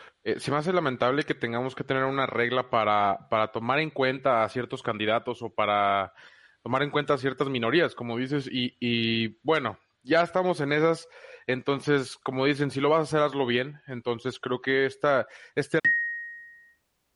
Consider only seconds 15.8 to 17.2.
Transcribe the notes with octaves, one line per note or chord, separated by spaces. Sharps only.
A#6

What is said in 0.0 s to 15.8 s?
eh, se me hace lamentable que tengamos que tener una regla para, para tomar en cuenta a ciertos candidatos o para tomar en cuenta ciertas minorías, como dices, y, y bueno, ya estamos en esas, entonces, como dicen, si lo vas a hacer, hazlo bien, entonces creo que esta, este